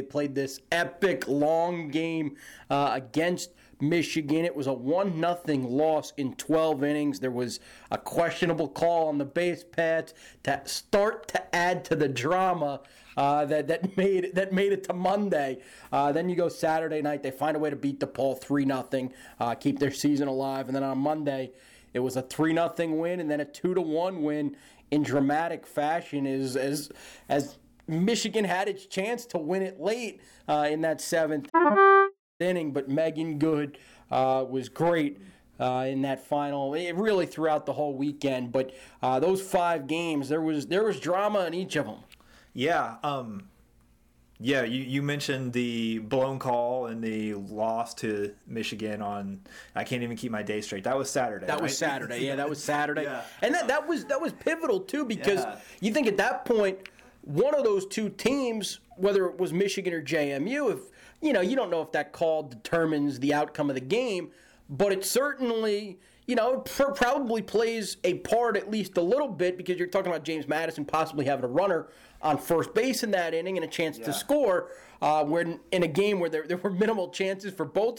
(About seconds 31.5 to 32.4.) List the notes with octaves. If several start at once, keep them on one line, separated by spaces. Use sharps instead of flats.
E4
F4
D4
G#3
G4